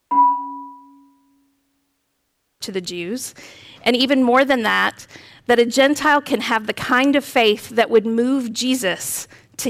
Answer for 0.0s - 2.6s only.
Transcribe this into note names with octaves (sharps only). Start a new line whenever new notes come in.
C#4 B5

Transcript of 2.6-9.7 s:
to the Jews, and even more than that, that a Gentile can have the kind of faith that would move Jesus to